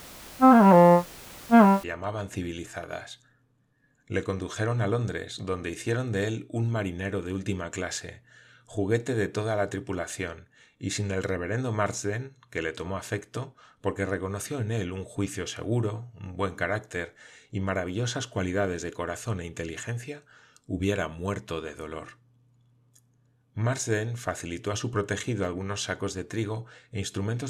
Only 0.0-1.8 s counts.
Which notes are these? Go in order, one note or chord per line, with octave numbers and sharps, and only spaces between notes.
C4
A#3
G3
F3
A#3
G3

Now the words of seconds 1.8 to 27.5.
llamaban civilizadas? Le condujeron a Londres, donde hicieron de él un marinero de última clase, juguete de toda la tripulación, y sin el reverendo Marsden, que le tomó afecto, porque reconoció en él un juicio seguro, un buen carácter y maravillosas cualidades de corazón e inteligencia, hubiera muerto de dolor. Marsden facilitó a su protegido algunos sacos de trigo e instrumentos